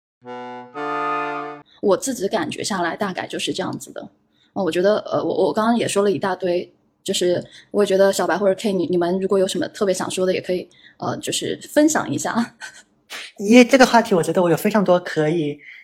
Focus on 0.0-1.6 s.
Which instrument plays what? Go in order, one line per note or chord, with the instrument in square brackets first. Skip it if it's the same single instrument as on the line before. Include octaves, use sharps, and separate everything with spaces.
[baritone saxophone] B2
[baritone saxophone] D3 [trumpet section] D4 F4 D#6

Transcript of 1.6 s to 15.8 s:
我自己感觉下来，大概就是这样子的。啊，我觉得，呃，我我刚刚也说了一大堆，就是我也觉得小白或者 K，你你们如果有什么特别想说的，也可以呃，就是分享一下。因为这个话题，我觉得我有非常多可以。